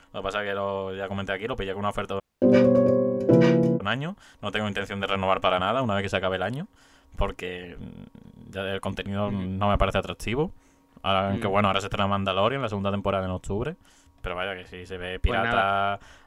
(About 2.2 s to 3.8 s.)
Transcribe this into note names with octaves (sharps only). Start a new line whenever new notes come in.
B2 G3 B3 C5
C5
C#5
C#5
C5
C#3 F3 A#3 C#4 E4 B4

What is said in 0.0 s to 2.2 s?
Lo que pasa es que lo, ya comenté aquí, lo pillé con una oferta de